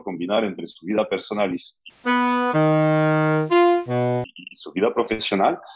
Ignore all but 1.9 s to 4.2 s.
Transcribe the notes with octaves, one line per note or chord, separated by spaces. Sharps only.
B3
D#3
F4
B2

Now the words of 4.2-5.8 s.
su vida profesional,